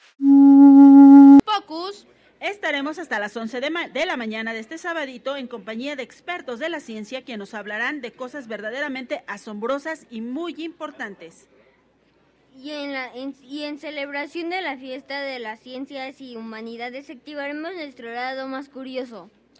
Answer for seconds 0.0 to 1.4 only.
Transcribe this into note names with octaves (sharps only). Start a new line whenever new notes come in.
C#4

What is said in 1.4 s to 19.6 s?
Pocus estaremos hasta las 11 de, de, la mañana de este sabadito en compañía de expertos de la ciencia que nos hablarán de cosas verdaderamente asombrosas y muy importantes y en, la, y en celebración de la fiesta de las ciencias y humanidades activaremos nuestro lado más curioso.